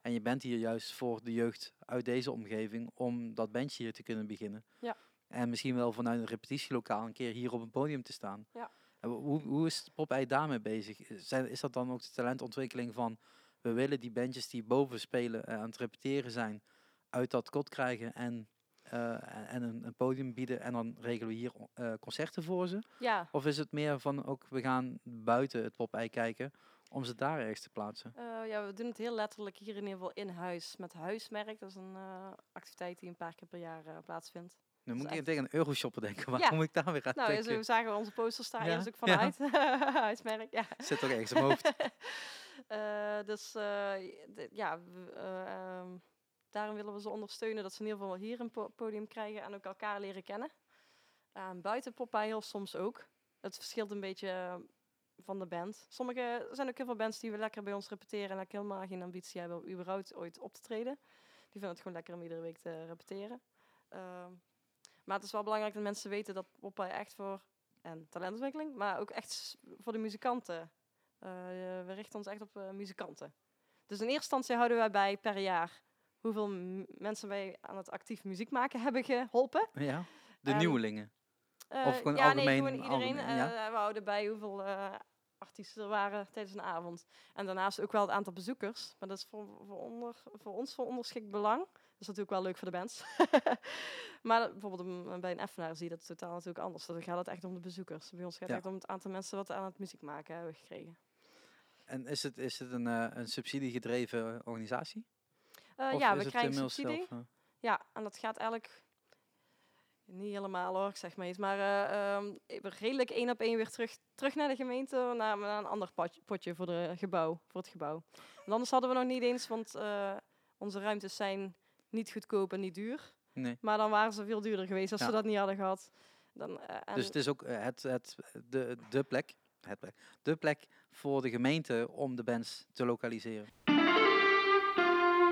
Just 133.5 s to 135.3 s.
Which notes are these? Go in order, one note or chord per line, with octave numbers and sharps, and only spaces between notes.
D4
E4
F4
A4
G4
F4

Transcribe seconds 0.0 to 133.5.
En je bent hier juist voor de jeugd uit deze omgeving om dat bandje hier te kunnen beginnen. Ja. En misschien wel vanuit een repetitielokaal een keer hier op een podium te staan. Ja. En hoe, hoe is Popeye daarmee bezig? Zijn, is dat dan ook de talentontwikkeling van we willen die bandjes die boven spelen en aan het repeteren zijn uit dat kot krijgen en, uh, en een, een, podium bieden en dan regelen we hier uh, concerten voor ze? Ja. Of is het meer van ook we gaan buiten het Popeye kijken om ze daar ergens te plaatsen? Uh, ja, we doen het heel letterlijk hier in ieder geval in huis met Huismerk. Dat is een activiteit die een paar keer per jaar plaatsvindt. Nu moet ik echt... tegen een euroshopper denken. Waarom Ja. moet ik daar weer aan Nou, denken? zagen we onze poster staan Ja? eerst ook vanuit. Huismerk, ja. Zit toch ergens in mijn hoofd. Dus ja, um, daarom willen we ze ondersteunen dat ze in ieder geval hier een po podium krijgen en ook elkaar leren kennen. Uh, buiten Popeye heel soms ook. Het verschilt een beetje van de band. Sommige zijn ook heel veel bands die we lekker bij ons repeteren en helemaal geen ambitie hebben om überhaupt ooit op te treden. Die vinden het gewoon lekker om iedere week te repeteren. Ehm, maar het is wel belangrijk dat mensen weten dat Popeye echt voor en talentontwikkeling, maar ook echt voor de muzikanten uh, we richten ons echt op uh, muzikanten. Dus in eerste instantie houden wij bij per jaar hoeveel mensen wij aan het actief muziek maken hebben geholpen. Ja, de Um, nieuwelingen. Uh, Of gewoon ja, algemeen, nee, gewoon iedereen. algemeen, ja? Uh, we houden bij hoeveel uh, artiesten er waren tijdens een avond. En daarnaast ook wel het aantal bezoekers. Maar dat is voor, voor, onder, voor ons voor onderschikt belang. Dat is natuurlijk wel leuk voor de bands. maar bijvoorbeeld bij een Effenaar zie je dat totaal natuurlijk anders. Dan gaat het echt om de bezoekers. Bij ons gaat het Ja. echt om het aantal mensen wat aan het muziek maken hebben gekregen. En is het, is het een, eh, een subsidiegedreven organisatie? Eh, ja, we krijgen subsidie. zelf? Ja, en dat gaat eigenlijk niet helemaal hoor, ik zeg maar iets. Maar eh, ehm, redelijk één op één weer terug, terug naar de gemeente, naar, naar een ander potje, potje voor, de gebouw, voor het gebouw. En anders hadden we nog niet eens, want eh, onze ruimtes zijn niet goedkoop en niet duur. nee. Maar dan waren ze veel duurder geweest als Ja. ze dat niet hadden gehad. Dan, en, Dus het is ook het, het, de, de plek. Het plek. De plek voor de gemeente om de bands te lokaliseren.